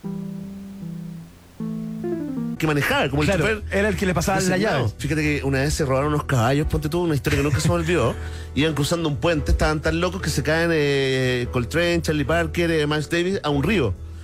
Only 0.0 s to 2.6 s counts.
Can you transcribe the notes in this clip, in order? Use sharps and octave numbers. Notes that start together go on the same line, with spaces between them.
E3 G3
F2
E3
F2
E3 A3
G2
F4
E4
D4
C4
E3 A#3